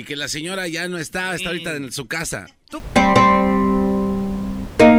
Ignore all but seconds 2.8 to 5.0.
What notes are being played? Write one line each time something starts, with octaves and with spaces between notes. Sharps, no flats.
G3 C4
G3 C4
A#3 D#4